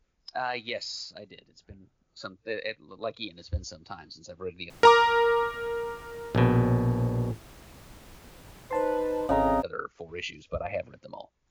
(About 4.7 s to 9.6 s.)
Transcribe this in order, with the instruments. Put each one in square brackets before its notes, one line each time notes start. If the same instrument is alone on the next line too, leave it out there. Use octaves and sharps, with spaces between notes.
[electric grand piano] A#4 A#5 D6
[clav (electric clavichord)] A#1 B2
[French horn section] D#4 B4 [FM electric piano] C5 A5 C6
[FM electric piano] G#1 C4 [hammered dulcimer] C#3 D#5 A#5 [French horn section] E3 G#4 A4